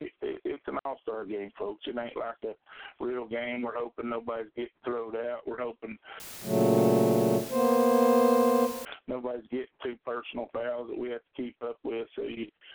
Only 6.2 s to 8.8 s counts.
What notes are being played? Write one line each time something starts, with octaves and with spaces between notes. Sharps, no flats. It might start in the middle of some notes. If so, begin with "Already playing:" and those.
A#2 C#3 F#3 A3
A#3 B3 C5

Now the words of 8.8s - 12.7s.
nobody's getting two personal fouls that we have to keep up with, so you